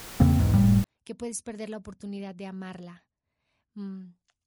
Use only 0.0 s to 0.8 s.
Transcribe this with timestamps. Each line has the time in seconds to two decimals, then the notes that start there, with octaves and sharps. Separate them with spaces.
0.20 E2 C#3 A#3 C4
0.39 B1 E2 G#2
0.54 F#1 A2 G3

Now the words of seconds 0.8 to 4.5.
que puedes perder la oportunidad de amarla. Mm,